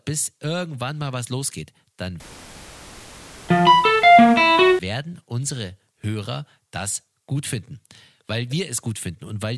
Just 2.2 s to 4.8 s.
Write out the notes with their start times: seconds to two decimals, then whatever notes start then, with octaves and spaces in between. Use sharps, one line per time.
3.50 F3
3.67 B5
3.85 A4
4.03 F5
4.19 A#3
4.37 E4
4.59 F#4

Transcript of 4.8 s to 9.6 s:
werden unsere Hörer das gut finden. Weil wir es gut finden und weil